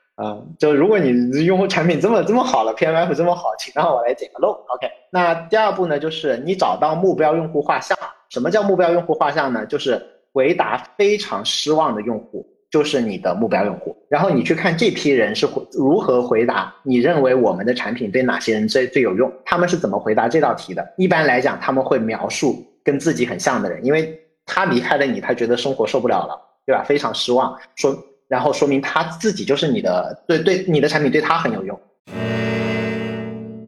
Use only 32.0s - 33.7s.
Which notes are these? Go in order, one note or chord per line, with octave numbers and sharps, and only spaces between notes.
F#2 A#2 A3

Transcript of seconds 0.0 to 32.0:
嗯，就如果你用户产品这么这么好了，PMF 这么好，请让我来捡个漏，OK。那第二步呢，就是你找到目标用户画像。什么叫目标用户画像呢？就是回答非常失望的用户。就是你的目标用户，然后你去看这批人是如何回答，你认为我们的产品对哪些人最最有用？他们是怎么回答这道题的？一般来讲，他们会描述跟自己很像的人，因为他离开了你，他觉得生活受不了了，对吧？非常失望，说，然后说明他自己就是你的，对对，你的产品对他很有用。